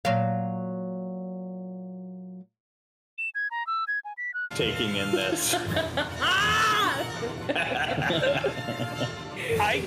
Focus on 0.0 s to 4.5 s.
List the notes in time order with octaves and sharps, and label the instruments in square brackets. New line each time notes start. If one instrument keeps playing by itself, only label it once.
[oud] A#2 F#3 F5
[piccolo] E7
G#6
A#5
E6
G#6
G#5
B6
F#6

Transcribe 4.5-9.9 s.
taking in this. I